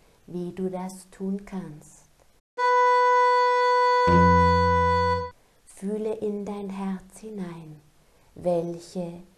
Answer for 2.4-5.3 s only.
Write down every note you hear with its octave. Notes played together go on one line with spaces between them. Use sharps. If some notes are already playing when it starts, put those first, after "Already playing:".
B4
F2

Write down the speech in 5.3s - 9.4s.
Fühle in dein Herz hinein, welche